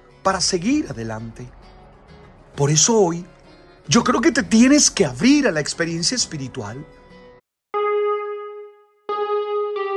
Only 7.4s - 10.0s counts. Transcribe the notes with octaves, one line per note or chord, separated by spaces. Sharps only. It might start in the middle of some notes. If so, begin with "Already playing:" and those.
G#4
G#4
G4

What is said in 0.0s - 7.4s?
para seguir adelante. Por eso hoy yo creo que te tienes que abrir a la experiencia espiritual